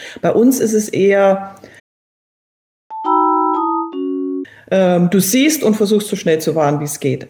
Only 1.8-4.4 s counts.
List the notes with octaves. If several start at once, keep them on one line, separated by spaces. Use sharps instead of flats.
A5
D#4 F#4 G5 A#5 B5 E6
E4 A5 A#5 D#6
C#4 F#4